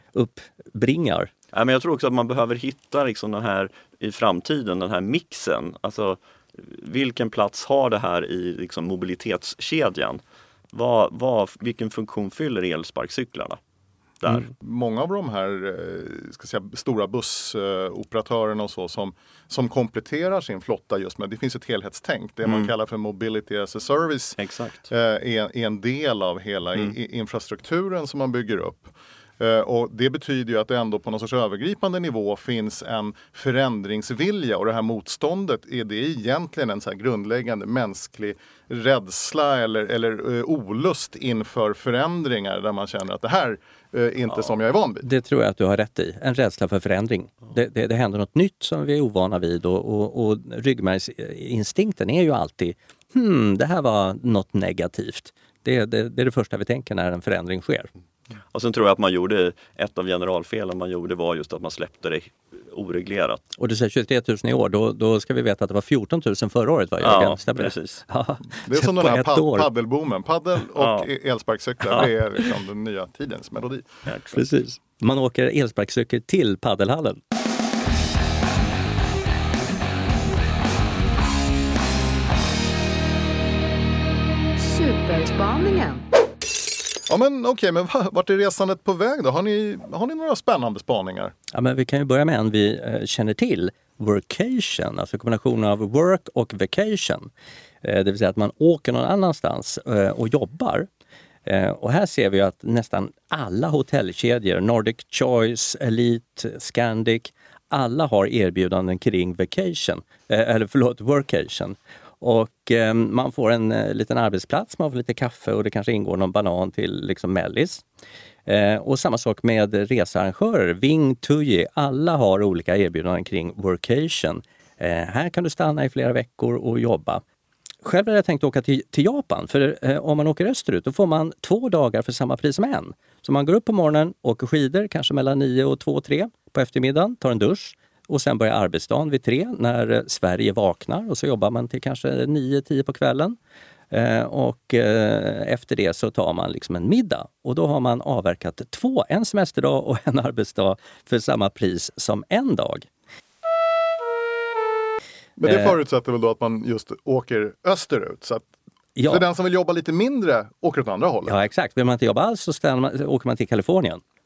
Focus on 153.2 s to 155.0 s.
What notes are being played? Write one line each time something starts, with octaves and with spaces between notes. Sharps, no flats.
E5
A#4
A4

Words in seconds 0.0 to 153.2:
uppbringar. Nej, men jag tror också att man behöver hitta liksom den här i framtiden, den här mixen. Alltså vilken plats har det här i liksom, mobilitetskedjan? Vad, vad, vilken funktion fyller elsparkcyklarna? Där. Många av de här eh, ska säga, stora bussoperatörerna och så som, som kompletterar sin flotta just med, det finns ett helhetstänk. Det man kallar för mobility as a service Exakt. eh, är, är en del av hela i, i infrastrukturen som man bygger upp. Eh, Och det betyder ju att det ändå på någon sorts övergripande nivå finns en förändringsvilja och det här motståndet är det egentligen en så grundläggande mänsklig rädsla eller, eller eh, olust inför förändringar där man känner att det här eh, är inte som jag är van vid. Det tror jag att du har rätt i. En rädsla för förändring. Det, det, det händer något nytt som vi är ovana vid och, och, och ryggmärgsinstinkten är ju alltid hmm, det här var något negativt. Det, det, det är det första vi tänker när en förändring sker. Och sen tror jag att man gjorde, ett av generalfelen man gjorde var just att man släppte det oreglerat. Och du säger 23 000 i år, då, då ska vi veta att det var 14 000 förra året va Jörgen? Ja, Stämmer det? precis. Ja, Det är som den här pad- paddelboomen. Paddel och Ja. elsparkcyklar, det är liksom den nya tidens melodi. Precis. Man åker elsparkcykel till paddelhallen. Ja men okej, men vart är resandet på väg då? Har ni, har ni några spännande spaningar? Ja, men vi kan ju börja med en vi eh, känner till, workation, alltså kombinationen av work och vacation. Eh, det vill säga att man åker någon annanstans eh, och jobbar. Eh, och här ser vi att nästan alla hotellkedjor, Nordic Choice, Elite, Scandic, alla har erbjudanden kring vacation, eh, eller förlåt, workation. Och eh, man får en eh, liten arbetsplats, man får lite kaffe och det kanske ingår någon banan till liksom mellis. Eh, och samma sak med researrangörer. Ving, Tui, alla har olika erbjudanden kring workation. Eh, här kan du stanna i flera veckor och jobba. Själv hade jag tänkt åka till, till Japan, för eh, om man åker österut då får man två dagar för samma pris som en. Så man går upp på morgonen, åker skidor, kanske mellan 9 och 2, 3 på eftermiddagen, tar en dusch och sen börjar arbetsdagen vid tre när eh, Sverige vaknar och så jobbar man till kanske 9-10 på kvällen. Eh, och eh, efter det så tar man liksom en middag och då har man avverkat två, en semesterdag och en arbetsdag för samma pris som en dag.